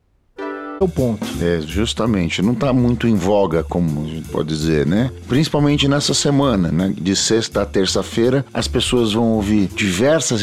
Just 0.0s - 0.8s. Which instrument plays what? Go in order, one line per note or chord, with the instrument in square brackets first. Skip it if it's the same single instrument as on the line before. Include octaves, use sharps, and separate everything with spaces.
[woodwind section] D4 A4 B4 [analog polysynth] G4 E5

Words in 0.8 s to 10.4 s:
é o ponto. É, justamente. Não está muito em voga, como a gente pode dizer, né? Principalmente nessa semana, né? De sexta a terça-feira, as pessoas vão ouvir diversas